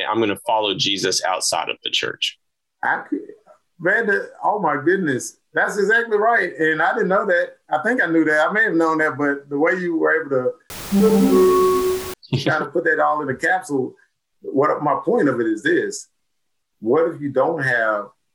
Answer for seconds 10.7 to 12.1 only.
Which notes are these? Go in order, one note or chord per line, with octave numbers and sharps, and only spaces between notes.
G3
A4
G3
C4
F#4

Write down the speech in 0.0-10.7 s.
I'm going to follow Jesus outside of the church. I could, man. Oh my goodness, that's exactly right. And I didn't know that. I think I knew that. I may have known that, but the way you were able